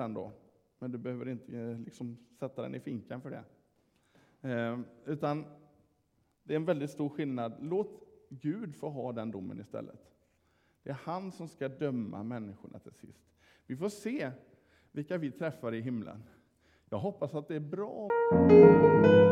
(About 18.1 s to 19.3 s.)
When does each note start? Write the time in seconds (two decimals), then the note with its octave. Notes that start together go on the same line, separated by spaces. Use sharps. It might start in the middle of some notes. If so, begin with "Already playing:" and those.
Already playing: A#4
18.31 F2 F3 A#3 C#4
18.49 G#4
18.62 G#1 A#4
18.83 A#4
18.94 G#2 F3
19.04 B4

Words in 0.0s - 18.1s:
den då, men du behöver inte eh, liksom, sätta den i finkan för det. Eh, utan det är en väldigt stor skillnad. Låt Gud få ha den domen istället. Det är han som ska döma människorna till sist. Vi får se vilka vi träffar i himlen. Jag hoppas att det är bra